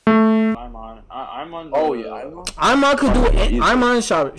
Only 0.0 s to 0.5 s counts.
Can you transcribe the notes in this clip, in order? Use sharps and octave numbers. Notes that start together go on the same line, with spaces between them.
A3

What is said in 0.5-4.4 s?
I'm on. I, I'm on. Oh the- yeah, I know. I'm on could do He's- I'm on shot.